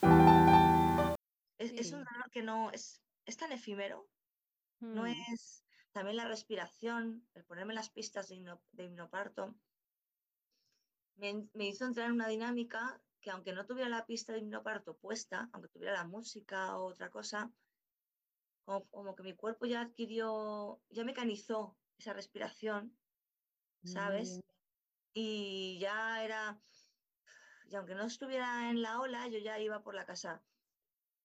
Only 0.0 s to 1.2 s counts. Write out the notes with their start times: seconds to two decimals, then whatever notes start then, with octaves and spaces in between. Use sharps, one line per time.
0.03 E2 E3 G3 G5
0.11 A5
0.20 G5
0.27 A5
0.36 G5
0.48 G5
0.53 A5
0.98 D5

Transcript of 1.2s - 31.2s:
es, es un dolor que no, es, es tan efímero, no mm. es, también la respiración, el ponerme las pistas de, de hipnoparto, me, hizo entrar en una dinámica que aunque no tuviera la pista de hipnoparto puesta, aunque tuviera la música o otra cosa, como, que mi cuerpo ya adquirió, ya mecanizó esa respiración, ¿sabes? Y ya era, y aunque no estuviera en la ola, yo ya iba por la casa.